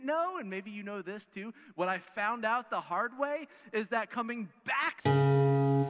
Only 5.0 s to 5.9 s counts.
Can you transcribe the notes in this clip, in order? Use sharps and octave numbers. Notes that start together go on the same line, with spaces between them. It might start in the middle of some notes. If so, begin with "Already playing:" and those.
C#3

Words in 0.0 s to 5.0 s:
know, and maybe you know this too, what I found out the hard way is that coming back